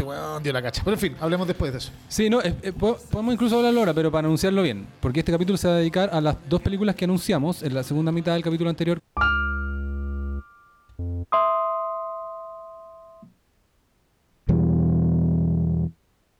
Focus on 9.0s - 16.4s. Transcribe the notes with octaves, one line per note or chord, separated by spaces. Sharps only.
C#2 D6 F6
F2
E5 C6 D#6
E2 B2 E3 G3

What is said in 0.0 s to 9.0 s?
weón dio la cacha. Pero en fin, hablemos después de eso. Sí, no, eh, eh, po- podemos incluso hablarlo ahora, pero para anunciarlo bien. Porque este capítulo se va a dedicar a las dos películas que anunciamos en la segunda mitad del capítulo anterior